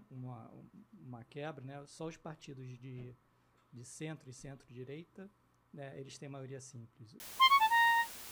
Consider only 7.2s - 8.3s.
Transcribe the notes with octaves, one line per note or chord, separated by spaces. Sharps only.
C6
C#6
A5
A#5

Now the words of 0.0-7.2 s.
uma, uma quebra, né? Só os partidos de, de centro e centro-direita né, eles têm maioria simples.